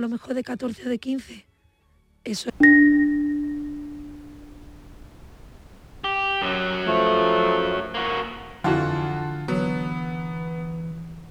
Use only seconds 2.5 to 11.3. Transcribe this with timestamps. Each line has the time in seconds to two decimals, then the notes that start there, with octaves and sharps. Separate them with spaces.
2.60 D4 A#6
6.04 G4
6.42 F#2 F#3
6.87 F3 A3
7.94 A#3 F#4
8.64 F2 D3 E3 F4 F#4 F#5 A5
9.48 E3 F#3 B3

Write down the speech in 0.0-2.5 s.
lo mejor de 14 o de 15. Eso